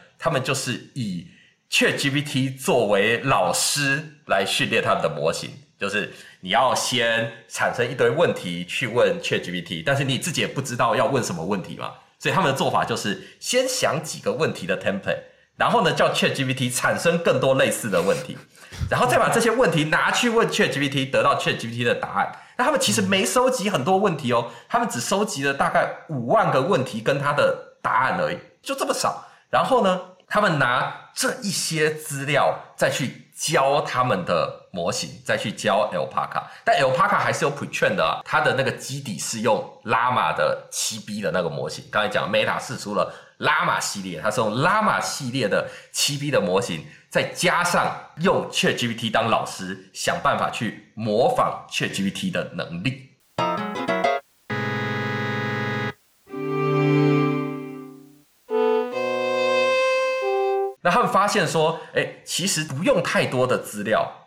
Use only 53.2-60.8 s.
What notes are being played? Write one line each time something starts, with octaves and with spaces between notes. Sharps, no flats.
F3 E4 A4 C5 D#5 A#5
F#3 G#3
C4 F4 F#4 G#4 B4
F#3 E4 A#4 E5
G#4 A#4 C5 C#5 E5 F5
A2 C3 G#3 G#4 B4 A#5
D3 C4 G4
B3 A4
B2 C5
G4